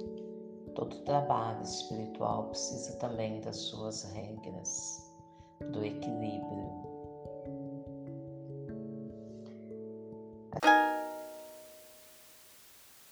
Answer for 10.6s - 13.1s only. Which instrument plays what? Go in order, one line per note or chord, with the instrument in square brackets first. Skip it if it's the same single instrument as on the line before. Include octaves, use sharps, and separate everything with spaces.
[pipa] B2 D#4 A#4 G#5